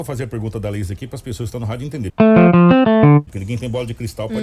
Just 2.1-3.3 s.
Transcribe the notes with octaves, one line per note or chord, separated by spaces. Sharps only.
A3
F3
F3
C4
A3
D3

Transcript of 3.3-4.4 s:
porque ninguém tem bola de cristal para Uhum.